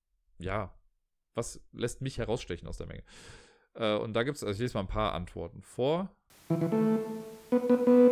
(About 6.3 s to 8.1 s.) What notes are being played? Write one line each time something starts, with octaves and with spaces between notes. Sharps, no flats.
E3
E3
A3
B3
B3
B3